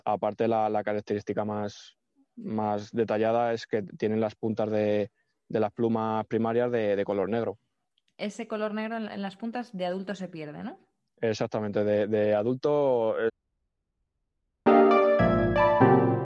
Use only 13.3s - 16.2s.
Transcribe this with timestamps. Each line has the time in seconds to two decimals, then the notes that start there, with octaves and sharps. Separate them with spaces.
14.66 A#3 D4 G4 A4 D#5 F5
14.91 D5
15.19 G#1 A#2 F3 E5 G#6
15.56 D5 A5 B5
15.80 A#2 C#3 F#3 C4 G4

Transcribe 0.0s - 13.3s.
Aparte, la, característica más, detallada es que tienen las puntas de, las plumas primarias de color negro ese color negro en, las puntas de adulto se pierde, ¿no? Exactamente, de, adulto